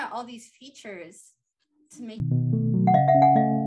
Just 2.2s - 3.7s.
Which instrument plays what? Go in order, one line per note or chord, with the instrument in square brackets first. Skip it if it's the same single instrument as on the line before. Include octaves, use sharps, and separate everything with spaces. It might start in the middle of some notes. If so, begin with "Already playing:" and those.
Already playing: [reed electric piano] B2 D#3
B2
A3
F#3
[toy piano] F#5
[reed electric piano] C#3 [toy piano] D#5 F5
[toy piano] E5 F#5
[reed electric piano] C#4
[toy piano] F#5 G#5
[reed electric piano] A3 [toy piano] D#5 F5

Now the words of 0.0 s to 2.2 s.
out all these features to make